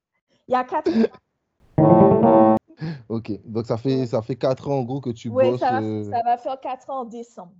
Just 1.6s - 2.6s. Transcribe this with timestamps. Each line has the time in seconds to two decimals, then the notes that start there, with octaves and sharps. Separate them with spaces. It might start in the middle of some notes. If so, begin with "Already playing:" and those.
1.78 A2 D#3
1.89 F3
2.00 G3
2.11 A3
2.23 A2 A#3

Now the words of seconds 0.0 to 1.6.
Il y a quatre ans.